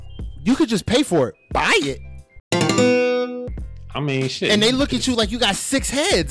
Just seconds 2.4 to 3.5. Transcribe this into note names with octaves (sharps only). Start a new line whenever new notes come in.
F3
D#3
G3
B3